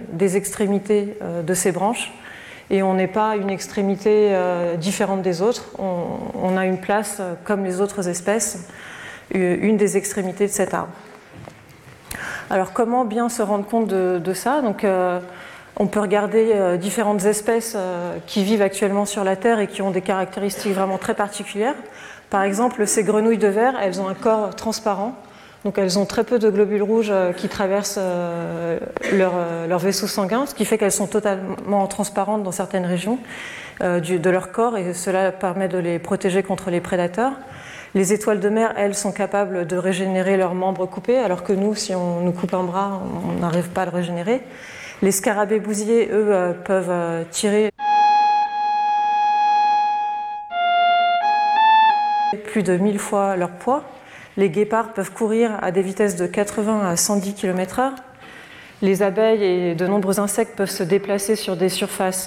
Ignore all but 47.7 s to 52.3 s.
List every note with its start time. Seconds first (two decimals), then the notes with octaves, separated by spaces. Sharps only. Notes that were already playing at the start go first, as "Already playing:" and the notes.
47.81 G#5
48.50 G#5
50.54 F5
51.22 G#5
51.56 A5
51.90 G#5